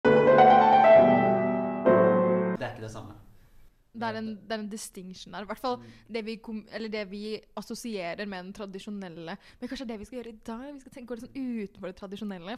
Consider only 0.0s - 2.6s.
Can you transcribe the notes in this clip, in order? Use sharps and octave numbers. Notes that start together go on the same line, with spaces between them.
D2 D3 A3 B4
B4
C5
F#5
G5
A5
G5
E5
E2 B2 G3
A2 F#3 A3 C5